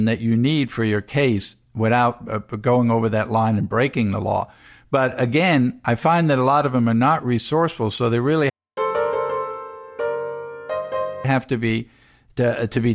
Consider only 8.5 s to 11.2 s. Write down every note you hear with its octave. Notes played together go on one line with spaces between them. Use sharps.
A4 C5
A#4 D5
A4 C5
A4 C5
A#4 D5
C5 D#5
C5 D#5